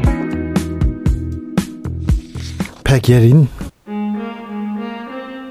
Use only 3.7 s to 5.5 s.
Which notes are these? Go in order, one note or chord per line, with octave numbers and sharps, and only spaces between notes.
G#3
A#3
G#3
A#3
C4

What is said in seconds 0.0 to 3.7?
백예린